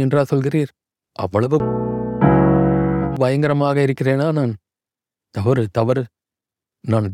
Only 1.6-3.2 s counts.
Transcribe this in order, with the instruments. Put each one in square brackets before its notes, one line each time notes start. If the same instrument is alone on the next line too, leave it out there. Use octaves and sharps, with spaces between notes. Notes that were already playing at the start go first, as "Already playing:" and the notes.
Already playing: [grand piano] B1 B2 A3
C#2 C#3 F#3 C#4 E4
C#3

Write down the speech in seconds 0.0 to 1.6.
என்றா சொல்கிறீர்? அவ்வளவு